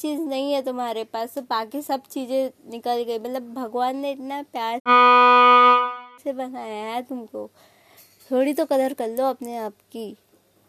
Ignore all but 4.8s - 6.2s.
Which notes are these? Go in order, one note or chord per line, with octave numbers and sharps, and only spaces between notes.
B3